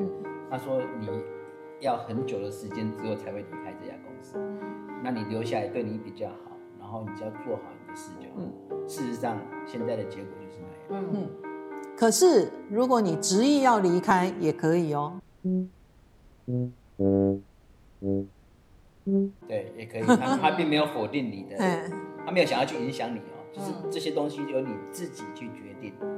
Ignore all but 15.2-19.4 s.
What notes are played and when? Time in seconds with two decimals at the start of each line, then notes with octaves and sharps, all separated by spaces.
15.44 F#3
16.48 B2
17.00 G2
18.03 G2
19.07 G3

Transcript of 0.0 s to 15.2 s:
嗯、他说你要很久的时间之后才会离开这家公司，那你留下来对你比较好，然后你只要做好你的事就好。嗯、事实上，现在的结果就是那样。嗯嗯。可是如果你执意要离开，也可以哦。